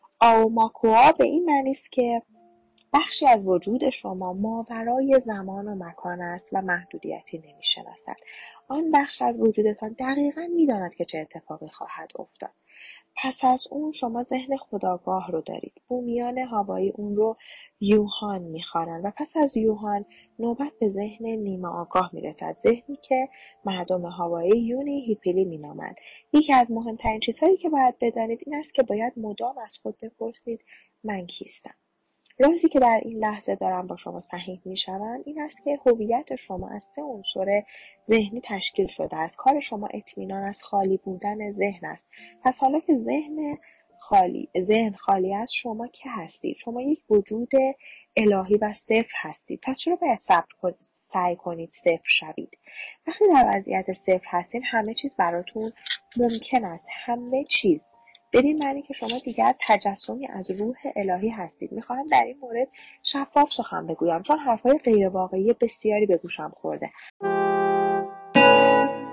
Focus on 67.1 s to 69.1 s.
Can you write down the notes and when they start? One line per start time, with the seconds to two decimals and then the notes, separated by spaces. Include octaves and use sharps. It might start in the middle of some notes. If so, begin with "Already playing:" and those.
67.23 F3 G#3 G4
68.36 A2 D3 C#4 B4